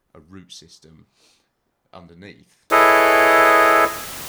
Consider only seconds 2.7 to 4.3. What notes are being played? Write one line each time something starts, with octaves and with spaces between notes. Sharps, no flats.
E4 G#4 A4 B4 C#5 D#5